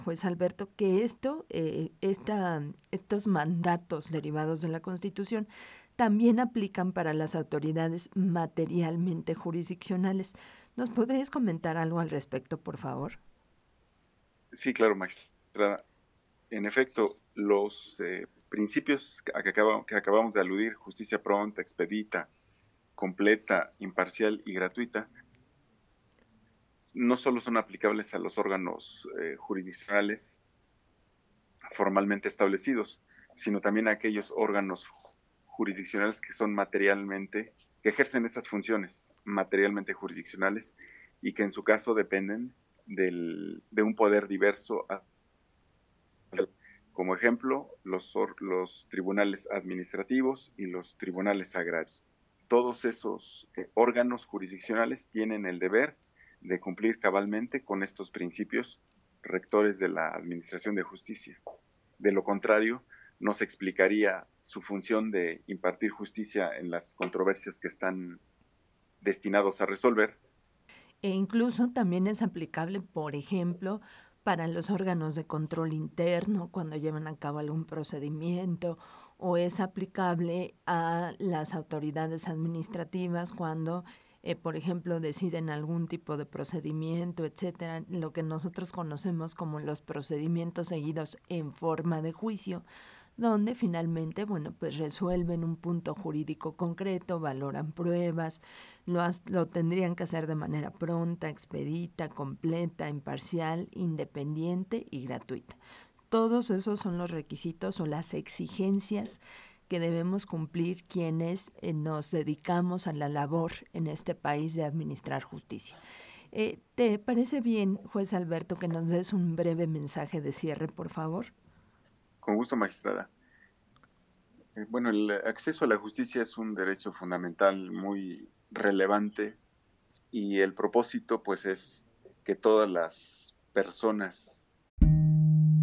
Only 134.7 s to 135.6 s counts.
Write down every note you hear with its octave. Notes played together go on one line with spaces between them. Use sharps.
D#3